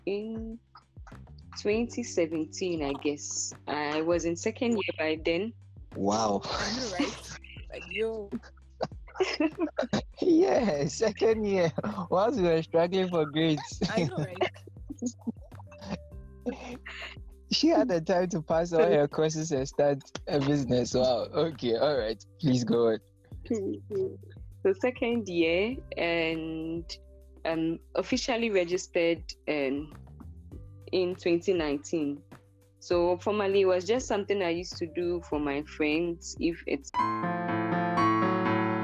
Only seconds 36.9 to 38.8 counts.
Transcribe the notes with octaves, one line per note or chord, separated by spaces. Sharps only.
B5
A2 C6
F3
A2
F3
A2 C#6
F#3
A2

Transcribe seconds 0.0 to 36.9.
in 2017, I guess. I was in second year by then. Wow. I know, right? like yo, Yeah, second year. Whilst we were struggling for grades, I know, right? she had the time to pass all her courses and start a business. Wow. Okay. All right. Please go on. so second year and um officially registered um, in 2019 so formally it was just something i used to do for my friends if it's